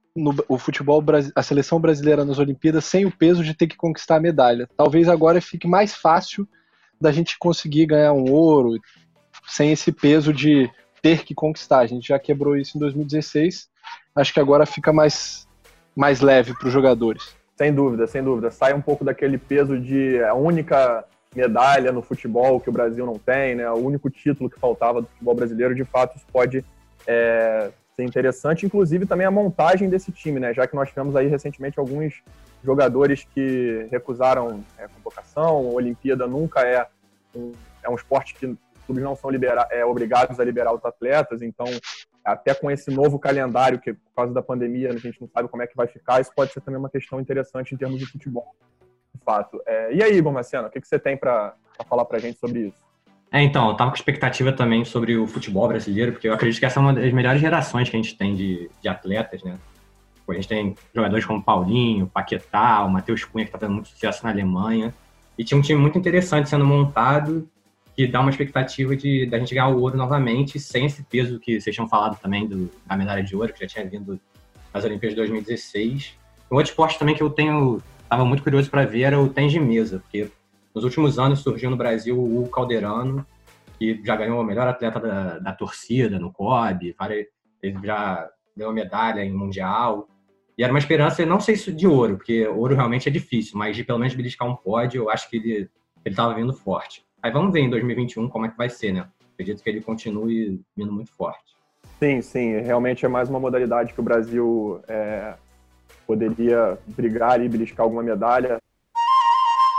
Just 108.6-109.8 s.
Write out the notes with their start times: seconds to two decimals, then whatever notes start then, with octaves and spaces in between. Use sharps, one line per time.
108.96 A#5
109.08 C6
109.21 A#5
109.34 C6
109.45 A#5
109.58 C6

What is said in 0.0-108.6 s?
no, o futebol, a seleção brasileira nas Olimpíadas sem o peso de ter que conquistar a medalha. Talvez agora fique mais fácil da gente conseguir ganhar um ouro, sem esse peso de ter que conquistar. A gente já quebrou isso em 2016. Acho que agora fica mais, mais leve para os jogadores. Sem dúvida, sem dúvida. Sai um pouco daquele peso de a única medalha no futebol que o Brasil não tem, né? O único título que faltava do futebol brasileiro. De fato, isso pode é, ser interessante. Inclusive também a montagem desse time, né? Já que nós tivemos aí recentemente alguns jogadores que recusaram é, convocação. A Olimpíada nunca é um, é um esporte que clubes não são libera é, obrigados a liberar os atletas, então até com esse novo calendário, que por causa da pandemia a gente não sabe como é que vai ficar, isso pode ser também uma questão interessante em termos de futebol, de fato. É, e aí, Igor o que, que você tem para falar para a gente sobre isso? É, então, eu estava com expectativa também sobre o futebol brasileiro, porque eu acredito que essa é uma das melhores gerações que a gente tem de, de atletas, né? A gente tem jogadores como Paulinho, Paquetá, o Matheus Cunha, que está tendo muito sucesso na Alemanha. E tinha um time muito interessante sendo montado que dá uma expectativa de da gente ganhar o ouro novamente, sem esse peso que vocês tinham falado também do, da medalha de ouro, que já tinha vindo nas Olimpíadas de 2016. Um outro esporte também que eu tenho, estava muito curioso para ver era o tênis de mesa, porque nos últimos anos surgiu no Brasil o Calderano, que já ganhou o melhor atleta da, da torcida no COB, ele já ganhou medalha em Mundial. E era uma esperança, não sei se de ouro, porque ouro realmente é difícil, mas de pelo menos beliscar um pódio, eu acho que ele estava vindo forte. Aí vamos ver em 2021 como é que vai ser, né? Acredito que ele continue vindo muito forte. Sim, sim. Realmente é mais uma modalidade que o Brasil é, poderia brigar e beliscar alguma medalha.